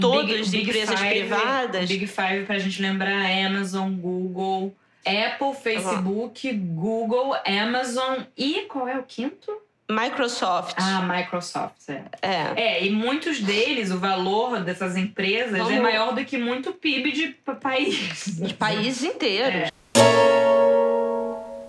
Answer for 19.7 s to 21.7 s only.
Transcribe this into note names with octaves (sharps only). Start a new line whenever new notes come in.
A#3 C#4 A4 A#4 C#5 E5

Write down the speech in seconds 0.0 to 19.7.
todas big, empresas big privadas. Big Five, para a gente lembrar, Amazon, Google, Apple, Facebook. Google, Amazon e qual é o quinto? Microsoft. Ah, Microsoft, é. é. É, e muitos deles, o valor dessas empresas é Vamos... é maior do que muito PIB de países. De países inteiros,